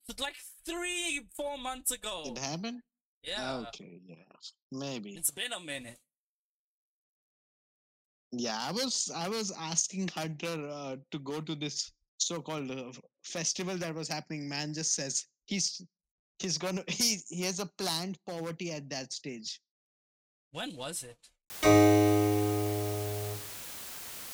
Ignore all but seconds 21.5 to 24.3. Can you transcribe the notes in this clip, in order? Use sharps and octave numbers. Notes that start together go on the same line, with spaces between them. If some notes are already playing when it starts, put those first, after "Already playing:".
G#2 D#4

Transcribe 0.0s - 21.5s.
It's like three, four months ago. It happened? Yeah, Okay, yeah, maybe. it's been a minute. Yeah, I was I was asking Hunter uh, to go to this so-called uh, festival that was happening. Man just says he's he's gonna he he has a planned poverty at that stage When was it,